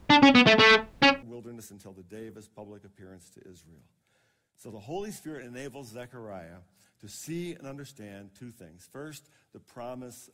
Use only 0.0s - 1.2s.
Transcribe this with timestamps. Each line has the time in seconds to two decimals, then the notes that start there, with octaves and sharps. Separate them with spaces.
0.10 D4
0.23 C#4
0.35 B3
0.47 A3
0.59 A3
1.02 C#4